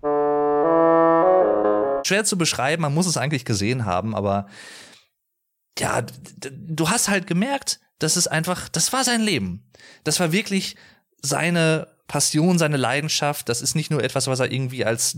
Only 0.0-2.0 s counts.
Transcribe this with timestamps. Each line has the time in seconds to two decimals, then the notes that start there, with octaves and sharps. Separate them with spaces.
0.04 D3
0.63 E3
1.23 F#3
1.43 G#2
1.63 G#2
1.83 C#3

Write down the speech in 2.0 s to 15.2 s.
schwer zu beschreiben, man muss es eigentlich gesehen haben, aber ja, du hast halt gemerkt, das ist einfach, das war sein Leben. Das war wirklich seine Passion, seine Leidenschaft. Das ist nicht nur etwas, was er irgendwie als